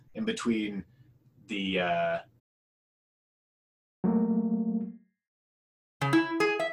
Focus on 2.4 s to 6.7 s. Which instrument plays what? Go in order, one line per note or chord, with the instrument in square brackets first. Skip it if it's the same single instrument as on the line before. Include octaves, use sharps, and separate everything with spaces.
[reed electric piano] F#3 A3 A#3
[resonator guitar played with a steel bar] C#3
E4
G#4
E5